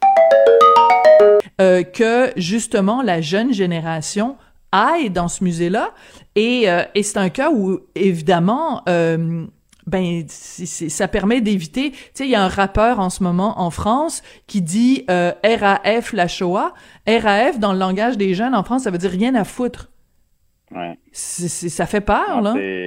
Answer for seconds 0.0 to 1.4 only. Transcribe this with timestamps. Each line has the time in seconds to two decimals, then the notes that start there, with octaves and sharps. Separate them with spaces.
0.02 G5
0.17 E5
0.31 C#5
0.47 A#4
0.61 D#6
0.76 A#5
0.90 F#5
1.05 D#5
1.20 G#4